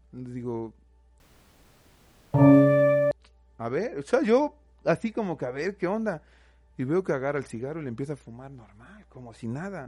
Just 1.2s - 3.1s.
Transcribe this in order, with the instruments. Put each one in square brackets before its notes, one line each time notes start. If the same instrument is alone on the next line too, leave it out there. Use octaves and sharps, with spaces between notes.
[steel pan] C#3 [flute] D5